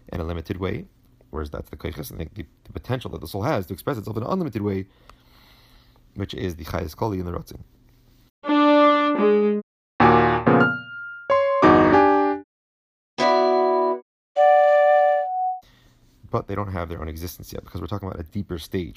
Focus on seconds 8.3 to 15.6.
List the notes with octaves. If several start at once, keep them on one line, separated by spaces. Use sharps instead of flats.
D4
G#3
D#2 A#2 A#3 F#4 G#5 D6
A#2 C#3 F3 B3
F6
C#5 C6
G1 E2 D#4 F#4 D6
D4 G4 G#5
B3 E4 F#4 D5
D5 F#5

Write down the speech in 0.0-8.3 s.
in a limited way whereas that's the koiches and the, the, potential that the soul has to express itself in an unlimited way, which is the chayes koli and the rotzin.